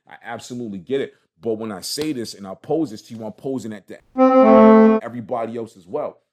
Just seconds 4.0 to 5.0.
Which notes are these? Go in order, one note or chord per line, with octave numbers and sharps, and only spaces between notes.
C4
C4
A3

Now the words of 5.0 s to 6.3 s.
everybody else as well.